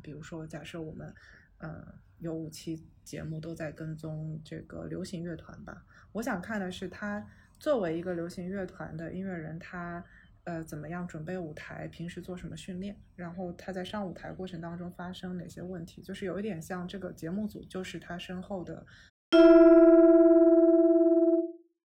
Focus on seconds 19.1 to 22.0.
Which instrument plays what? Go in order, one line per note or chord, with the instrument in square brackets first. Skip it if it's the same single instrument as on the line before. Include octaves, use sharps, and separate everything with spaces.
[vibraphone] E4 F4 E5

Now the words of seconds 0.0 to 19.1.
比如说，假设我们呃有五期节目都在跟踪这个流行乐团吧，我想看的是他作为一个流行乐团的音乐人，他。呃，怎么样准备舞台？平时做什么训练？然后他在上舞台过程当中发生哪些问题？就是有一点像这个节目组，就是他身后的